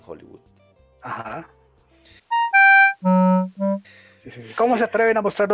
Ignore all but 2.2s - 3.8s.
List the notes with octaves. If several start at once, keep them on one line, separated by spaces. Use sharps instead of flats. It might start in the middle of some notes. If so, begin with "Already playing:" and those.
A#5
G5
F#3
G3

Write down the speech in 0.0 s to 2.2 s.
Hollywood. Ajá.